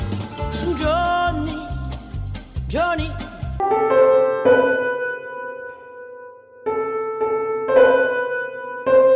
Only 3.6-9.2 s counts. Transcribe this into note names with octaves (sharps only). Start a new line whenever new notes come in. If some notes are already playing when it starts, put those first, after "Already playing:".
Already playing: G4
A4
C5
B4
A4
A4
C5
B4
C5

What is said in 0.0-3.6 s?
Johnny, Johnny,